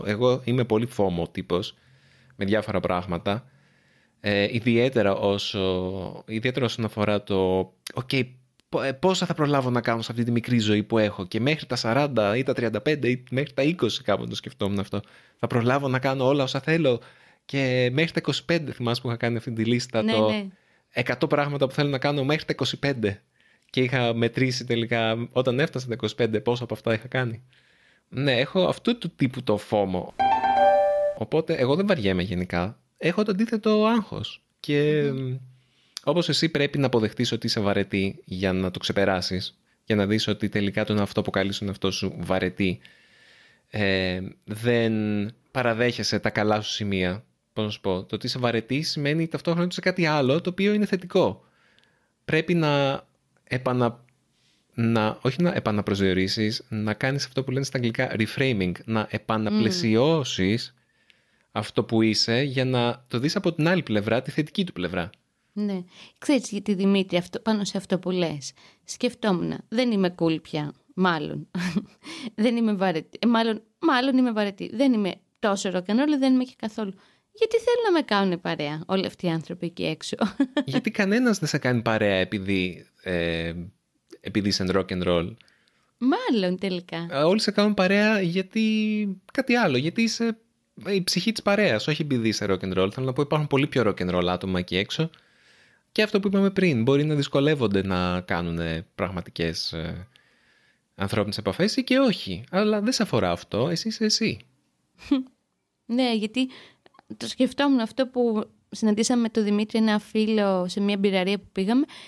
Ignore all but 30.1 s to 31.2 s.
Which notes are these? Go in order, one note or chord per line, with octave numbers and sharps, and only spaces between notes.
G5
A5
G5
D5 G5